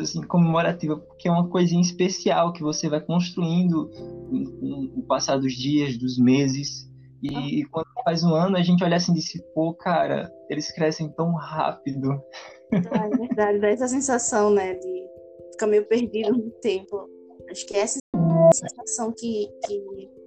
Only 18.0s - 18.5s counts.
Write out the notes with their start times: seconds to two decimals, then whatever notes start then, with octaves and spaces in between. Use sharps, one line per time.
18.14 E3 F4
18.30 E4